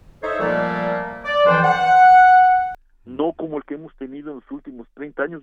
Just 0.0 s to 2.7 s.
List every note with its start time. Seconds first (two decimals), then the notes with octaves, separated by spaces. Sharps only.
0.23 D#4 A4 C5 C#5 E5
0.39 A#2 F3 G3 A3 A#3
1.24 D5
1.46 F2 E3 F3 D4 C5 G5
1.64 F#5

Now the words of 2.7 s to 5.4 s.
No como el que hemos tenido en los últimos 30 años.